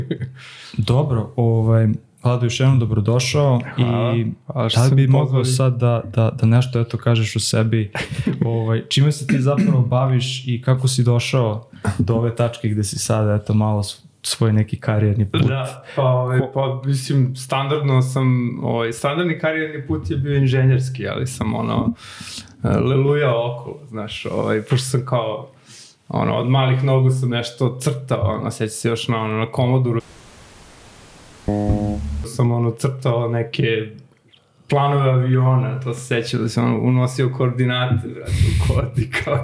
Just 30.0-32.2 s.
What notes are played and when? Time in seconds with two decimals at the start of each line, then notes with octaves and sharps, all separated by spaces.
31.48 G#2
31.68 D1 G#3